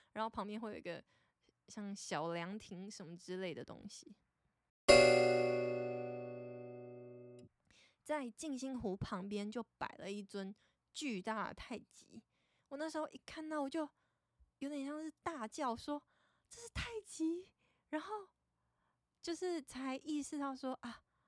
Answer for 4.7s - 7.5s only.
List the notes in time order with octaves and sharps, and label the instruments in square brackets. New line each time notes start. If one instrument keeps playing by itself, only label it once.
[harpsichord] B2 D4 F#4 G4 C#5 F5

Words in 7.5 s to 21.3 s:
在静心湖旁边就摆了一尊巨大的太极，我那时候一看到我就有点像是大叫说。这是太极，然后就是才意识到说啊，